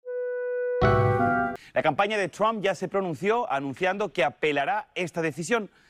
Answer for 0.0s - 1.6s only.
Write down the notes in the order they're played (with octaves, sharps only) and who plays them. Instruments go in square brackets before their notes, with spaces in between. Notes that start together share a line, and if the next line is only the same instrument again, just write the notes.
[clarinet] B4
[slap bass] B1 G#2 C#3 [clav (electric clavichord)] F#4 E5 F#5 [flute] G4
[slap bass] B3 [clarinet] F5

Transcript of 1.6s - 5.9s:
La campaña de Trump ya se pronunció anunciando que apelará esta decisión.